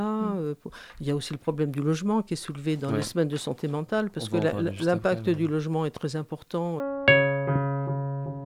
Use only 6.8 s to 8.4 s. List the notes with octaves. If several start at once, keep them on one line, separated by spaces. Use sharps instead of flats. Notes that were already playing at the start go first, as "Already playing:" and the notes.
Already playing: C#4
C#3 C#5
C#3
C#3
C#3